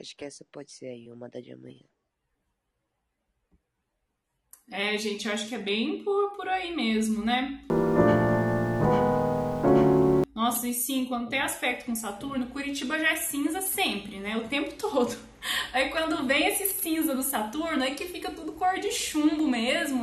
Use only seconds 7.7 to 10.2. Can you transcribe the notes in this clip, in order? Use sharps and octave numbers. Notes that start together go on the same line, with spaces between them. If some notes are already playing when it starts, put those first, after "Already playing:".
Already playing: E3 G3 A#3 D4 F4
A#2 F3 A3 D4
D#3 G#3 B3
D3 F#3 A3 C#4 F4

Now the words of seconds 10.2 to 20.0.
Nossa, e sim, quando tem aspecto com Saturno, Curitiba já é cinza sempre, né? O tempo todo. Aí quando vem esse cinza do Saturno, aí que fica tudo cor de chumbo mesmo,